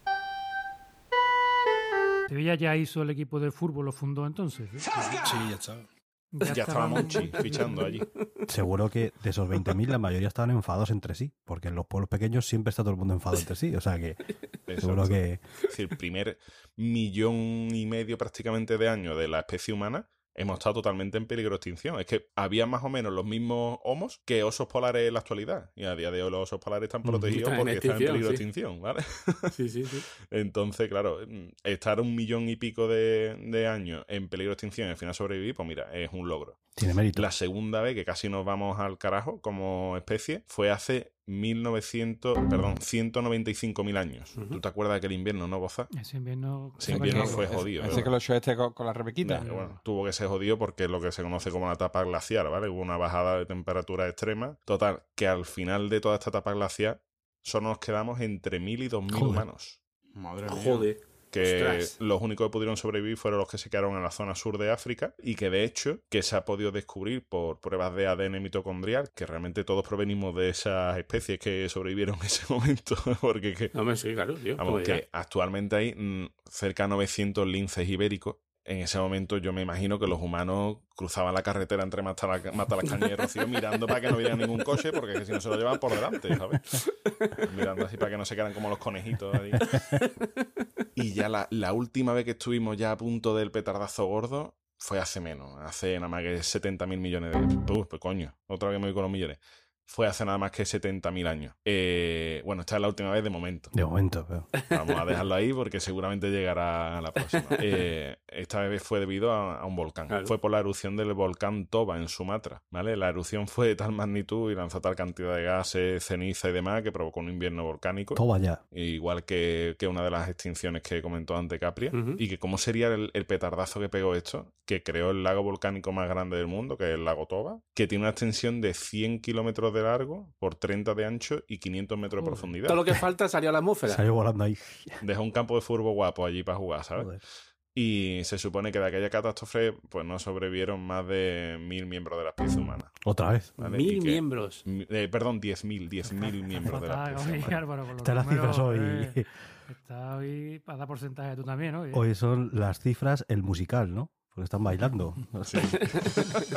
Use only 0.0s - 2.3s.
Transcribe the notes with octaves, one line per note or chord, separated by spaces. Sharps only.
G5
B4
A4
G4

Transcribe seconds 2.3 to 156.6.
Sevilla ya hizo el equipo de fútbol, lo fundó entonces. ¿eh? Sí, ya está. ya estaba Monchi fichando allí. Seguro que de esos 20.000 la mayoría estaban enfadados entre sí, porque en los pueblos pequeños siempre está todo el mundo enfadado entre sí. O sea que seguro que Es decir, el primer millón y medio prácticamente de años de la especie humana hemos estado totalmente en peligro de extinción. Es que había más o menos los mismos homos que osos polares en la actualidad. Y a día de hoy los osos polares están protegidos en porque están en peligro de sí. extinción, ¿vale? Sí, sí, sí. Entonces, claro, estar un millón y pico de, de años en peligro de extinción y al final sobrevivir, pues mira, es un logro. Tiene mérito. La segunda vez que casi nos vamos al carajo como especie fue hace 1900, perdón, 195.000 años. ¿Tú te acuerdas de aquel invierno, no, Boza? Ese invierno. Ese invierno fue jodido. Ese que lo echó este con, con la rebequita. Que, bueno, tuvo que ser jodido porque es lo que se conoce como la etapa glacial, ¿vale? Hubo una bajada de temperatura extrema. Total, que al final de toda esta etapa glacial solo nos quedamos entre 1.000 y 2.000 Joder. humanos. Madre mía. Joder. Que Ostras. los únicos que pudieron sobrevivir fueron los que se quedaron en la zona sur de África y que de hecho que se ha podido descubrir por pruebas de ADN mitocondrial que realmente todos provenimos de esas especies que sobrevivieron en ese momento porque que, No, hombre, sí, claro, tío. vamos, que actualmente hay mm, cerca de 900 linces ibéricos en ese momento yo me imagino que los humanos cruzaban la carretera entre Matala- Matalascaña y Rocío mirando para que no viera ningún coche porque es que si no se lo llevan por delante, ¿sabes? mirando así para que no se quedaran como los conejitos ahí. Y ya la, última vez que estuvimos ya a punto del petardazo gordo fue hace menos, hace nada más que 70 mil millones de... Pues, pues coño, otra vez me voy con los millones. Fue hace nada más que 70.000 años. Eh, bueno, esta es la última vez de momento. De momento, pero Vamos a dejarlo ahí porque seguramente llegará a la próxima. Eh, esta vez fue debido a, a un volcán. Claro. Fue por la erupción del volcán Toba en Sumatra. ¿vale? La erupción fue de tal magnitud y lanzó tal cantidad de gases, ceniza y demás que provocó un invierno volcánico. todo allá. Igual que, que una de las extinciones que comentó antes Capria. Y que cómo sería el, el petardazo que pegó esto, que creó el lago volcánico más grande del mundo, que es el lago Toba, que tiene una extensión de 100 kilómetros de largo por 30 de ancho y 500 metros de profundidad. Todo lo que falta salió a la atmósfera. Salió volando ahí. Dejó un campo de fútbol guapo allí para jugar, ¿sabes? Joder. Y se supone que de aquella catástrofe pues no sobrevivieron más de mil miembros de la especie humana. Otra vez. ¿vale? Mil que- miembros. mi- eh, perdón, 10.000, 10.000 miembros de la especie humana. Álvaro, Están las números, cifras hoy. eh, Está hoy para dar porcentaje tú también, ¿no? Hoy son las cifras, el musical, ¿no? Porque están bailando.